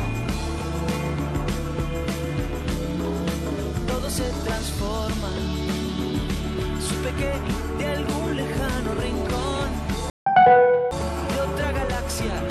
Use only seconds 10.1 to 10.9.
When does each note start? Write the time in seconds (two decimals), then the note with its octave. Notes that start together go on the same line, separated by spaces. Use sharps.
10.26 G5
10.36 F#5
10.46 B4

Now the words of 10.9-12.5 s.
de otra galaxia,